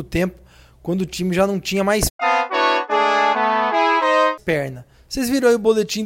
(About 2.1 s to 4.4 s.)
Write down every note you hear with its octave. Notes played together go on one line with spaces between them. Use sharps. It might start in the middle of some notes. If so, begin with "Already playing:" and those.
B3 C4 F5 A5 D#6
B3 D4 E4 F#4 B4 C#5
G#3 A3 D4 G#4
A3 B3
E4 G#4
D#4 C5 D#5